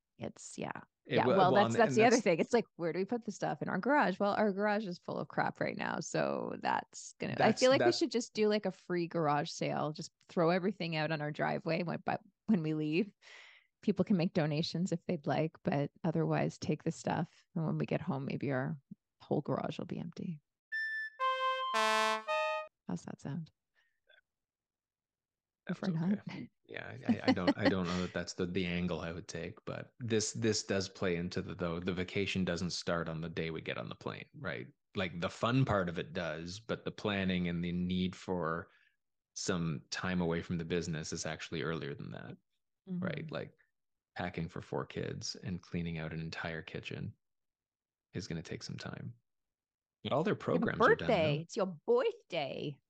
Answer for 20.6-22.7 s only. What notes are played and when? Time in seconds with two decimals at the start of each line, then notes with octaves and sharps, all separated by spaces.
20.72 A6
21.20 C5 C6
21.74 A3
22.28 D#5 A5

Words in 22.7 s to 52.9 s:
How's that sound? That's okay. yeah, I, I, don't I don't know that that's the the angle I would take, but this this does play into the though the vacation doesn't start on the day we get on the plane, right? Like the fun part of it does, but the planning and the need for some time away from the business is actually earlier than that, mm-hmm. right? Like packing for four kids and cleaning out an entire kitchen is going to take some time. All their programs your birthday. are done. It's your birthday.